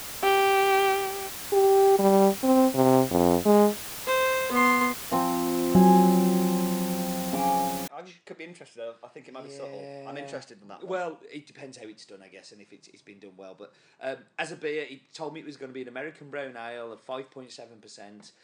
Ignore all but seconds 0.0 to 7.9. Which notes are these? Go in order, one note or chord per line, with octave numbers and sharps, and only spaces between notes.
G4
G4
G3
C4
C3
F2
G#3
C5
B3 C6
F3 C4
F#3 G#5
C#3 D6